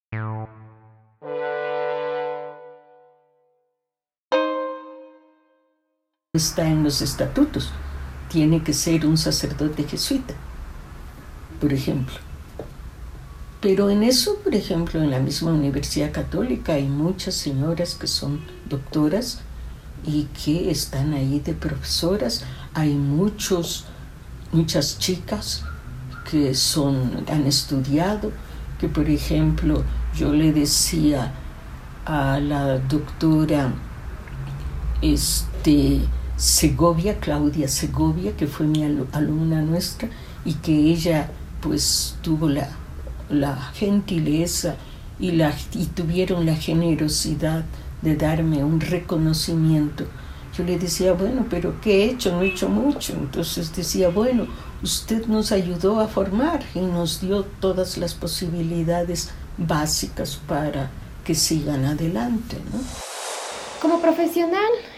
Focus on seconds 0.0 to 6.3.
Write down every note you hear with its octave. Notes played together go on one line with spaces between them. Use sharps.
A2
D3 B4
D#4 C5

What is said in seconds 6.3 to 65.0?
está en los estatutos. Tiene que ser un sacerdote jesuita, por ejemplo. Pero en eso, por ejemplo, en la misma Universidad Católica hay muchas señoras que son doctoras y que están ahí de profesoras. Hay muchos, muchas chicas que son, han estudiado, que por ejemplo yo le decía a la doctora este, Segovia, Claudia Segovia, que fue mi alumna nuestra, y que ella pues tuvo la la gentileza y, la, y tuvieron la generosidad de darme un reconocimiento. Yo le decía, bueno, pero ¿qué he hecho? No he hecho mucho. Entonces decía, bueno, usted nos ayudó a formar y nos dio todas las posibilidades básicas para que sigan adelante. Como profesional,